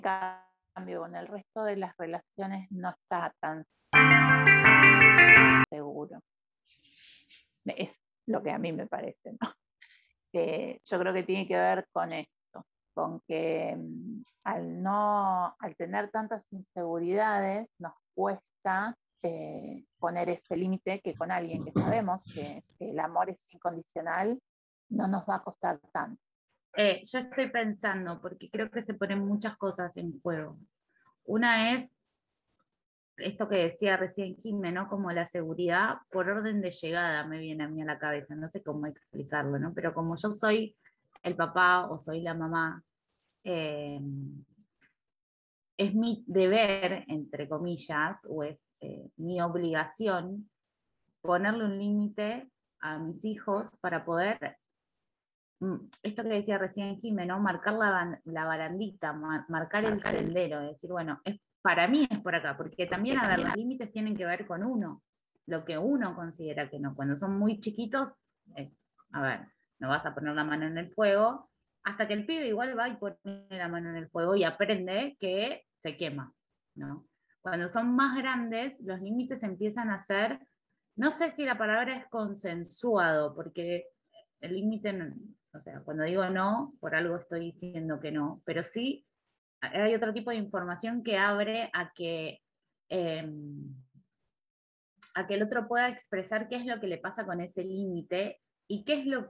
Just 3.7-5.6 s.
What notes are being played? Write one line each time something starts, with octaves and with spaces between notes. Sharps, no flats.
D3 A3 C4 G5
F5
C5
G4
C3 A3 D4 A4
G4
A4
F4
A4
C3 A3 C4 G4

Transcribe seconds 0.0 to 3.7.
cambio, con el resto de las relaciones no está tan